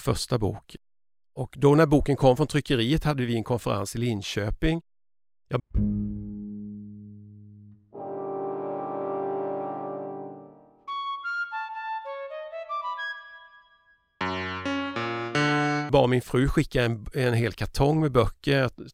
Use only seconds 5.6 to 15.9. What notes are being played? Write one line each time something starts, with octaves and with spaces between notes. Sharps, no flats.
G#2 G#3
A#2 D3 G3 C#4 D#4 G4
C#6
F6
A5
A5
C#5
D#5
E5
D6
B5
G#6
F#2
C#4
A#2
D3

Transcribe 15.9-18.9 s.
bad min fru skicka en, en hel kartong med böcker, jag